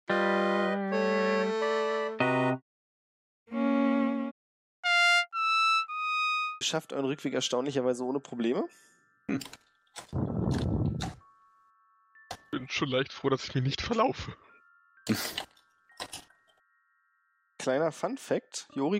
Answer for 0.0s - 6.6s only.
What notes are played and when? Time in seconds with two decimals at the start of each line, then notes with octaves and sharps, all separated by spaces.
0.10 G3 F4 B4 D#5
0.92 A3 C#5
1.61 D5 B5
2.20 C3 F#4 B4 D#5 A#5
3.50 A#3 C#4
4.85 F5
5.35 E6
5.91 D#6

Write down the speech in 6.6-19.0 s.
schafft euren Rückweg erstaunlicherweise ohne Probleme. Bin schon leicht froh, dass ich mich nicht verlaufe. Kleiner Fun Fact. Jori,